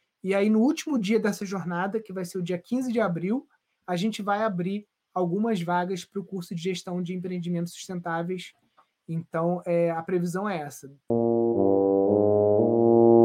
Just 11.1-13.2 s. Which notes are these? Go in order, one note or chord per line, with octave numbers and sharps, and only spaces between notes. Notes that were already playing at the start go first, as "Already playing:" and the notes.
Already playing: A#2
G2
G#2
A#2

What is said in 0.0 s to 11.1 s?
E aí, no último dia dessa jornada, que vai ser o dia 15 de abril, a gente vai abrir algumas vagas para o curso de gestão de empreendimentos sustentáveis. Então, é, a previsão é essa: